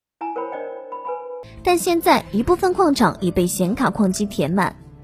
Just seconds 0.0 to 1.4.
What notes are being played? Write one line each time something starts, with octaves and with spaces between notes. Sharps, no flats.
E4 G#5 A#5
A#4 C5 C#5 G5 B5
D4 C5 D5 D#5 G5
B5
B4 G#5 B5